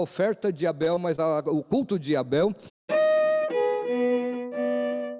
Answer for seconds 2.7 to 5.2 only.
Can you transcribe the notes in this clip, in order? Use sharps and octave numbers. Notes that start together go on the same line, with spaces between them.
D#5
G#4 B4
B3 B4
B3 D5